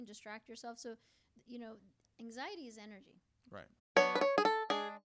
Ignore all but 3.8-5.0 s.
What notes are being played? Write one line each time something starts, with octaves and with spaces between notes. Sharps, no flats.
F#3 B3 D4 C#5
B4
C#5
G#4
A4
G#3 D4 G#4